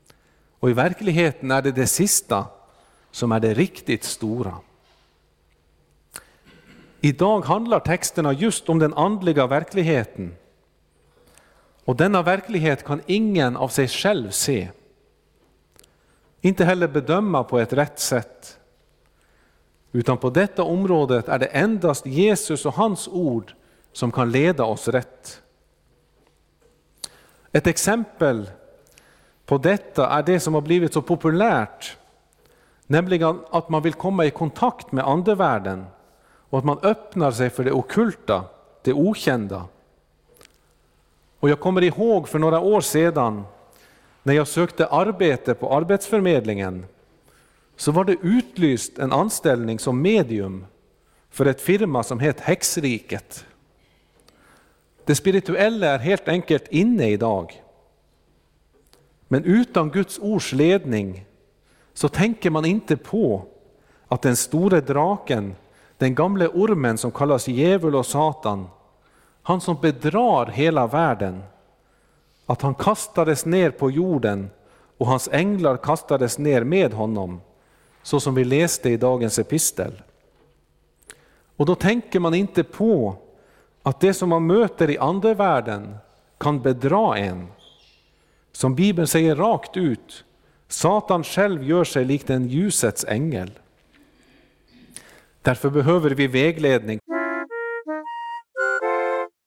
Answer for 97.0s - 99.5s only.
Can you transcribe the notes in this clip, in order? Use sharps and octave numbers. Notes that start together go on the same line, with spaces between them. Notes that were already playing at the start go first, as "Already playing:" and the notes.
C#4 E4 F4
A#4
D#4
A#5
G4 C5 F6 F#6
F4 A4 C5 F#5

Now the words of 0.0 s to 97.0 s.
Och i verkligheten är det det sista som är det riktigt stora. Idag handlar texterna just om den andliga verkligheten. Och denna verklighet kan ingen av sig själv se. Inte heller bedöma på ett rätt sätt. Utan på detta området är det endast Jesus och hans ord som kan leda oss rätt. Ett exempel på detta är det som har blivit så populärt, nämligen att man vill komma i kontakt med andevärlden och att man öppnar sig för det okulta, det okända. Och jag kommer ihåg för några år sedan när jag sökte arbete på Arbetsförmedlingen så var det utlyst en anställning som medium för ett firma som heter Häxriket. Det spirituella är helt enkelt inne idag. Men utan Guds ords ledning så tänker man inte på att den store draken, den gamle ormen som kallas djävul och Satan, han som bedrar hela världen, att han kastades ner på jorden och hans änglar kastades ner med honom, så som vi läste i dagens epistel. Och då tänker man inte på att det som man möter i andevärlden kan bedra en. Som Bibeln säger rakt ut, Satan själv gör sig likt en ljusets ängel. Därför behöver vi vägledning